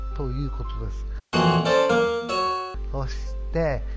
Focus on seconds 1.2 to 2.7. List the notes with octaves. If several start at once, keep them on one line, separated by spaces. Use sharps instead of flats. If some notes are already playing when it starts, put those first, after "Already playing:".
F2 A#2 E3 F#4 F#5 C6
C#4 A4 C5 D5
A#3 A#4 F5
F#4 C#5 E5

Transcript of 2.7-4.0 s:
そして、